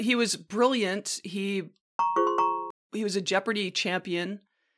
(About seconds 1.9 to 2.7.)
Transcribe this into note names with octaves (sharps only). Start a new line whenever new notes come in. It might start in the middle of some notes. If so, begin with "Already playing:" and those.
A#5 C#6
F4 G#4 C5 C#6
C6
A#5 C#6